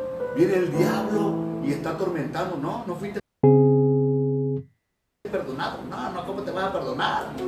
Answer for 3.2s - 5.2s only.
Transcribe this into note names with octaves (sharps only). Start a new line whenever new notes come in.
C#3 C4 G#4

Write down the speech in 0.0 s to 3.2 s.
viene el diablo y está atormentando. No, no fuiste